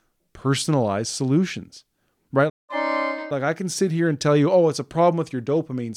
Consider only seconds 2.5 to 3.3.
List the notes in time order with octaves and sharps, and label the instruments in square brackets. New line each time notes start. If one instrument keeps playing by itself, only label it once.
[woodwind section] C#4 D5 C6 [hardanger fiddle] D#4